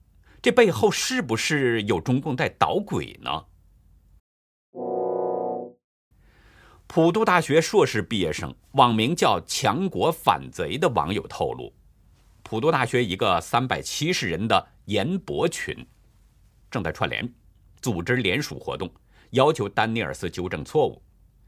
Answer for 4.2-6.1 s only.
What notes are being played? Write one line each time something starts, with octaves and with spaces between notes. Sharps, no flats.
F#2 B2 D3 F3 B3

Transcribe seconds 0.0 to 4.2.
这背后是不是有中共在捣鬼呢？